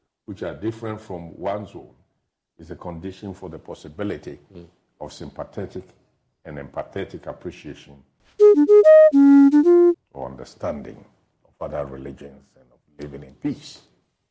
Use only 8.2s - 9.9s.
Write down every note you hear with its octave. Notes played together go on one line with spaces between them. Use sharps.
G#4
D4
G#4
D#5
C#4
D4
F4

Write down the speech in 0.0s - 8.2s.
which are different from one's own is a condition for the possibility mm. of sympathetic and empathetic appreciation